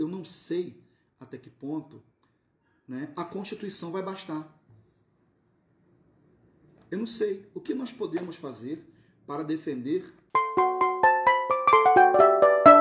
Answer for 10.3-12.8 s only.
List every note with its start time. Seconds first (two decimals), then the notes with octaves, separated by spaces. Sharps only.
10.35 A4 C6
10.57 F#4 C6
10.81 F#4 C6
11.03 C5 A5
11.26 C5 B5
11.50 C5 D6
11.68 D6
11.73 A4 C6
11.86 F#5
11.96 F#4 G5
12.14 D5
12.19 G4 E5
12.42 B4 D5
12.66 D4 E5